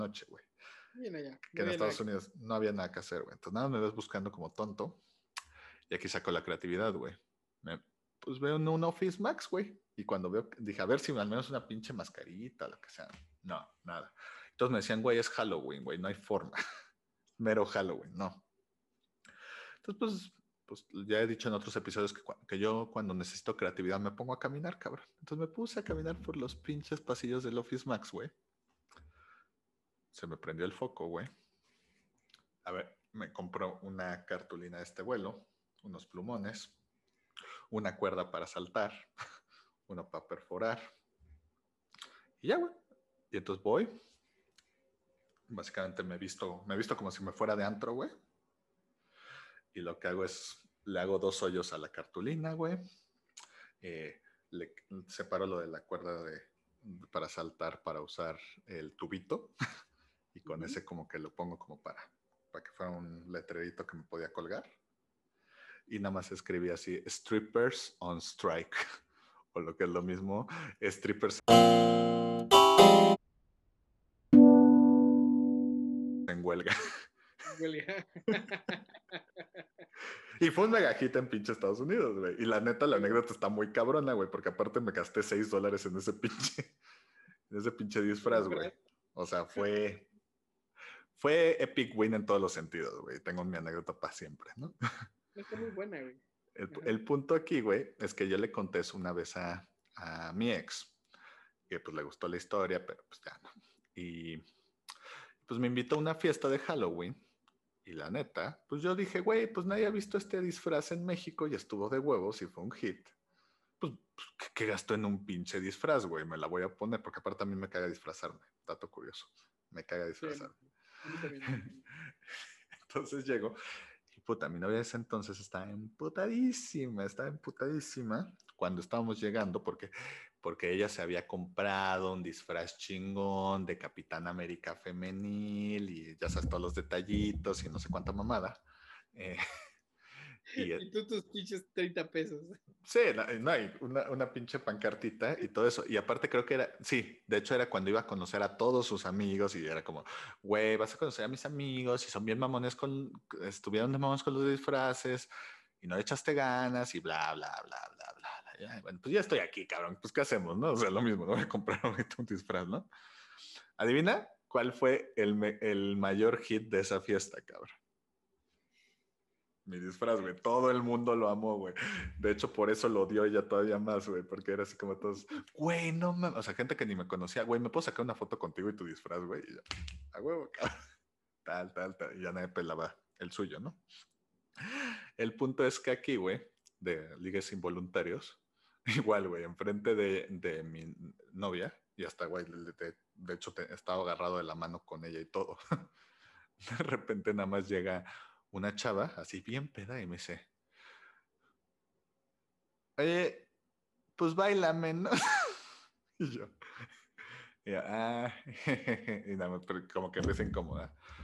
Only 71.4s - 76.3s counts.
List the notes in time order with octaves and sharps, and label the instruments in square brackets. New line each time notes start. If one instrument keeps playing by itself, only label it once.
[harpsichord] A#2 F3 C4
C#4 E4 G4
F3 G3 G#3 C4
[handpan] B3 D4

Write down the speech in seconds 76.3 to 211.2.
en huelga. y fue un megajita en pinche Estados Unidos, güey. Y la neta, la anécdota está muy cabrona, güey, porque aparte me gasté 6 dólares en ese pinche, en ese pinche disfraz, güey. O sea, fue, fue epic win en todos los sentidos, güey. Tengo mi anécdota para siempre, ¿no? Está muy buena, güey. El, punto aquí, güey, es que yo le conté eso una vez a, a mi ex, que pues le gustó la historia, pero pues ya no. Y pues me invitó a una fiesta de Halloween. Y la neta, pues yo dije, güey, pues nadie ha visto este disfraz en México y estuvo de huevos y fue un hit. Pues, pues ¿qué gastó en un pinche disfraz, güey? Me la voy a poner porque aparte a mí me caga disfrazarme. Dato curioso. Me caga disfrazarme. Entonces llego y puta, mi novia de ese entonces estaba emputadísima, estaba emputadísima cuando estábamos llegando porque, porque ella se había comprado un disfraz chingón de Capitán América femenil y ya sabes todos los detallitos y no sé cuánta mamada. Eh, y, tú tus pinches 30 pesos. Sí, no, hay una, una, pinche pancartita y todo eso. Y aparte creo que era, sí, de hecho era cuando iba a conocer a todos sus amigos y era como, güey, vas a conocer a mis amigos y son bien mamones con, estuvieron de mamones con los disfraces y no le echaste ganas y bla, bla, bla, bla, bla. bueno, pues ya estoy aquí, cabrón. Pues ¿qué hacemos, no? O sea, lo mismo, no voy a comprar un disfraz, ¿no? Adivina cuál fue el, el mayor hit de esa fiesta, cabrón mi disfraz, güey. Todo el mundo lo amó, güey. De hecho, por eso lo odió ella todavía más, güey, porque era así como todos, güey, no mames. O sea, gente que ni me conocía, güey, ¿me puedo sacar una foto contigo y tu disfraz, güey? Y ya, a huevo, Tal, tal, tal. Y ya nadie pelaba el suyo, ¿no? El punto es que aquí, güey, de ligues involuntarios, igual, güey, enfrente de, de mi novia, y hasta, güey, de, de hecho, te, estaba agarrado de la mano con ella y todo. De repente nada más llega una chava, así bien peda, y me dice, oye, pues bailame, ¿no? y yo, y ah, y nada, pero como que me incómoda.